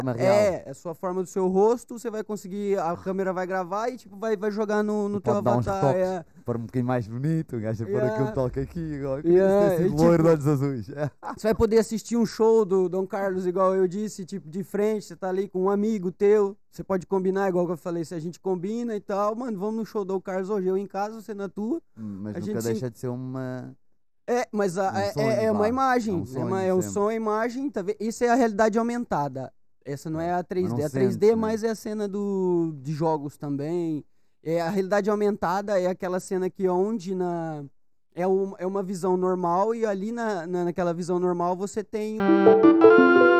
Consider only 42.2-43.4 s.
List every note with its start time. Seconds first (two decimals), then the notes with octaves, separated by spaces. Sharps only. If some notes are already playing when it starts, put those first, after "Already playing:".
Already playing: G3
42.28 E4
42.46 A4 E5 G5
42.63 D4 E4
42.81 E4 A4 E5 G5
42.90 F4
42.98 C4
43.16 G4 B4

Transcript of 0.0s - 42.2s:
real. É, a sua forma do seu rosto, você vai conseguir, a câmera vai gravar e tipo vai, vai jogar no, no teu dar avatar. toques é. para um bocadinho mais bonito, gajo pôr Yeah. aquele toque aqui, agora Yeah, yeah, e loiro tipo- de olhos azuis. Você vai poder assistir um show do Dom Carlos, igual eu disse, tipo, de frente, você tá ali com um amigo teu, você pode combinar, igual que eu falei, se a gente combina e tal, mano, vamos no show do Dom Carlos hoje, eu em casa, você na tua. Mas A nunca gente deixa de ser uma. É, mas a- Um é, é- é uma imagem, É um é, uma, é o sempre. som, a imagem, tá vendo? Isso é a realidade aumentada. Essa não é a 3D. não A sente, 3D né? mais é a cena do, de jogos também. É, a realidade aumentada é aquela cena que onde na é, um, é uma visão normal e ali na, na, naquela visão normal você tem